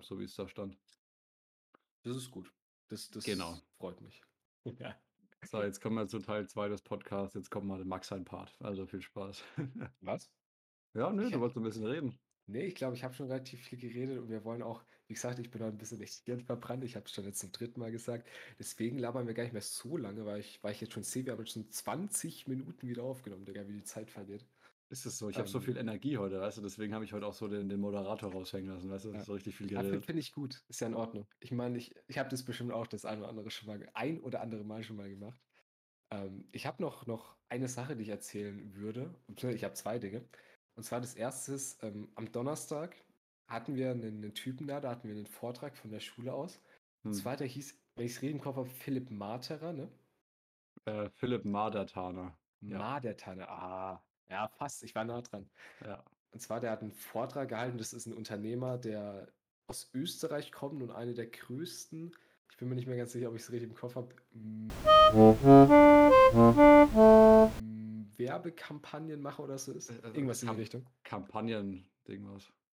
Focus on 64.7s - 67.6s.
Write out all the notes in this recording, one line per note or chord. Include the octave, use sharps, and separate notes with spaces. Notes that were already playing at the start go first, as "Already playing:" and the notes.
D#5
A2
C#3
D4
C5
A#2
D4
A3